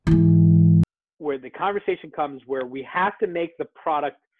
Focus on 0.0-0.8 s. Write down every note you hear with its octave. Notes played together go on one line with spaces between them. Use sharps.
G#2 E3